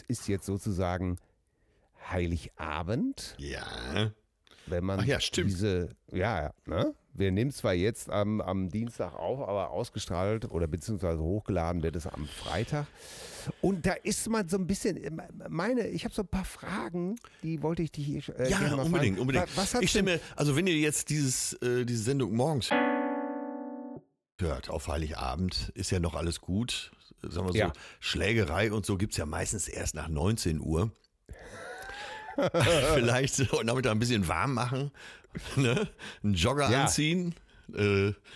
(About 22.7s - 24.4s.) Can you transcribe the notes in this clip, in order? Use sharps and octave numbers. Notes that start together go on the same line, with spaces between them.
B3 C#4 D4 G#5